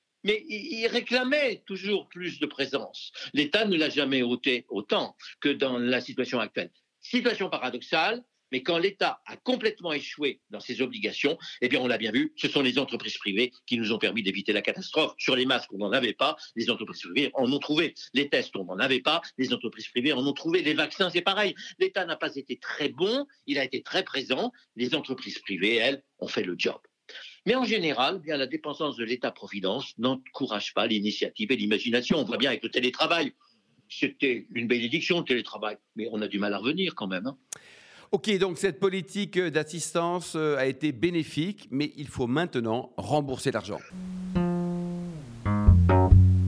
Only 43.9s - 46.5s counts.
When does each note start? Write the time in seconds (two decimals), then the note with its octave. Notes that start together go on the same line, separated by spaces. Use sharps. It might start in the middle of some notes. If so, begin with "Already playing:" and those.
Already playing: F#3
44.35 F3
45.23 A#2
45.45 G#2
45.67 F2
45.89 F#2
46.11 F#2